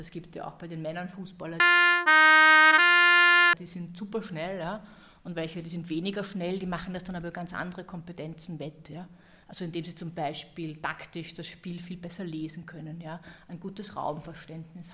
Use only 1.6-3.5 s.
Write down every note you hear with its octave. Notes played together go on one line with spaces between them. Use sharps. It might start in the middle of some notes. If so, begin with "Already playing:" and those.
Already playing: F4
D#4
D#4
F4